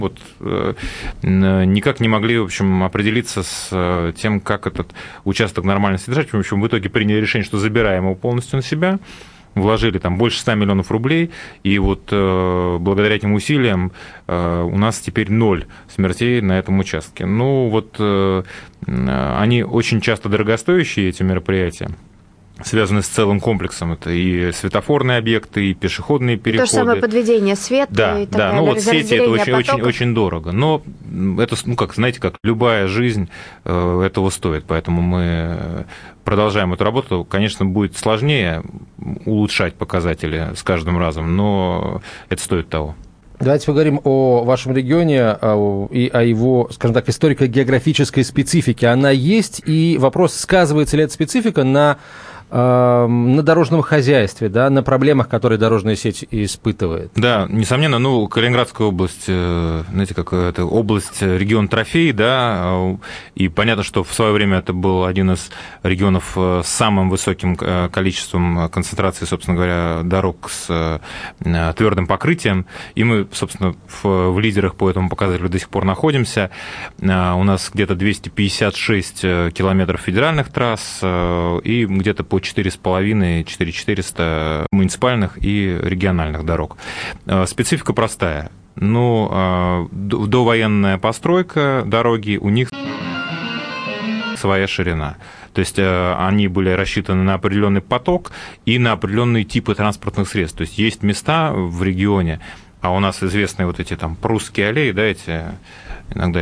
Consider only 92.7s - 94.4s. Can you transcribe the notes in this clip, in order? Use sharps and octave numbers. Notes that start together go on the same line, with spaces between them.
C#4
G#2
F2
F5
E3
A#3
D4
C5
G#3
A3
A#4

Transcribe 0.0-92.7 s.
вот э, никак не могли, в общем, определиться с э, тем, как этот участок нормально содержать. В общем, в итоге приняли решение, что забираем его полностью на себя вложили там больше 100 миллионов рублей, и вот э, благодаря этим усилиям э, у нас теперь ноль смертей на этом участке. Ну вот э, они очень часто дорогостоящие, эти мероприятия связаны с целым комплексом. Это и светофорные объекты, и пешеходные переходы. То же самое подведение света да, и так да, далее. ну вот сети это очень, потоков. очень, очень дорого. Но это, ну как, знаете, как любая жизнь э, этого стоит. Поэтому мы продолжаем эту работу. Конечно, будет сложнее улучшать показатели с каждым разом, но это стоит того. Давайте поговорим о вашем регионе а, и о его, скажем так, историко-географической специфике. Она есть, и вопрос, сказывается ли эта специфика на на дорожном хозяйстве, да, на проблемах, которые дорожная сеть испытывает. Да, несомненно, ну, Калининградская область, э, знаете, как это область, э, регион трофей, да, э, и понятно, что в свое время это был один из регионов с самым высоким количеством концентрации, собственно говоря, дорог с твердым покрытием, и мы, собственно, в, в лидерах по этому показателю до сих пор находимся. У нас где-то 256 километров федеральных трасс и где-то по 4,5-4,400 муниципальных и региональных дорог. Э, специфика простая. Ну, э, довоенная постройка дороги, у них